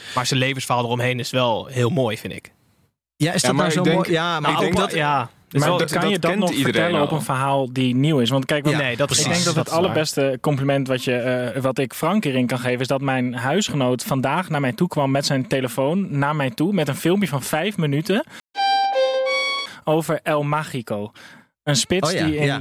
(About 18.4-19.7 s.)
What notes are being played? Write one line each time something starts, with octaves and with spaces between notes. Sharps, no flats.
G5
C5
C#6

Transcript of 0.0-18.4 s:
Maar zijn levensverhaal eromheen is wel heel mooi, vind ik. Ja, is Ja, dat maar nou zo denk- mooi? Ja, maar Nou, ik ook denk dat. ja. Dus Maar dat- kan je dat nog vertellen op een verhaal die nieuw is? Want kijk, Ja, nee, dat ik denk dat Dat het allerbeste compliment wat, je, eh, wat ik Frank hierin kan geven... is dat mijn huisgenoot vandaag naar mij toe kwam met zijn telefoon... naar mij toe met een filmpje van vijf minuten